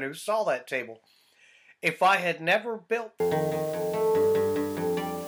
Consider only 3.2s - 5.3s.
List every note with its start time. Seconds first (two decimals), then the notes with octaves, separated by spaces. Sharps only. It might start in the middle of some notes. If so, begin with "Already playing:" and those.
Already playing: F2 F5
3.31 D#3
3.52 D#3
3.73 F2
3.93 A3
4.15 G2
4.35 G2
4.56 G2
4.77 F2
4.97 G3 D5